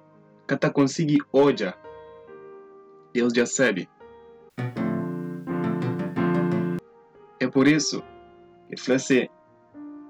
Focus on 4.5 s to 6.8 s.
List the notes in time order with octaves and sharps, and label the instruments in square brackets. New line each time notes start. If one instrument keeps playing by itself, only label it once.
[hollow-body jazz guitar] B2
[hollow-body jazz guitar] A2 [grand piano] D3 F3 C4
[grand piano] D3 F3 C4
[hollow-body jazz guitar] A2
B2
G2
[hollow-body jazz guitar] A2 [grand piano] D3 F3 C4
[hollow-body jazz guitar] G2
A2